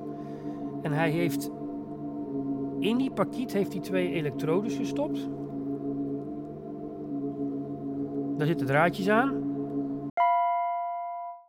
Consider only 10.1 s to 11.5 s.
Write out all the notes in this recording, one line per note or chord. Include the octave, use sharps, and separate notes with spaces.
F5 B5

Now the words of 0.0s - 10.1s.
En hij heeft in die parkiet heeft hij twee elektrodes gestopt. Daar zitten draadjes aan.